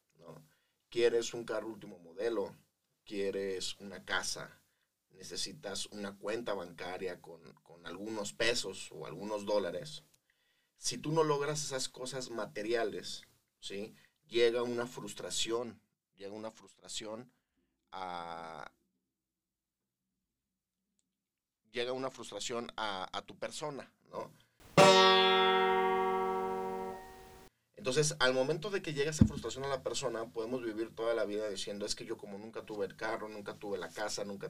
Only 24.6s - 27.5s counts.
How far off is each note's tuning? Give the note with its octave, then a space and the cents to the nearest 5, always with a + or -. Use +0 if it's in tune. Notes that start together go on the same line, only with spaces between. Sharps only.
F#3 +40 A#3 +0